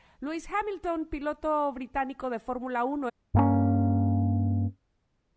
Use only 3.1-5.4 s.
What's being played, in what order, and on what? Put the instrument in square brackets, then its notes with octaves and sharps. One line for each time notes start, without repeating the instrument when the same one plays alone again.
[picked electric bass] G2 A#3 C#4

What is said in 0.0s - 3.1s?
Lewis Hamilton, piloto británico de Fórmula 1.